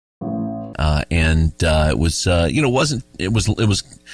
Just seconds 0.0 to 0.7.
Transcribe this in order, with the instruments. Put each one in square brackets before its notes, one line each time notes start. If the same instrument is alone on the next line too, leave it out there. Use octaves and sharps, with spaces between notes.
[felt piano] A1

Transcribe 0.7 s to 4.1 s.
Uh, and uh, it was, uh, you know, wasn't it was it was